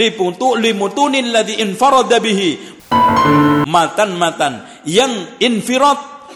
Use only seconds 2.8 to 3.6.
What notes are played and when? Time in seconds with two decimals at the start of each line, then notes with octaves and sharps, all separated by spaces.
2.92 F#1 B5
3.08 F#1
3.16 C6
3.25 D3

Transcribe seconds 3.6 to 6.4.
Matan-matan. Yang infirat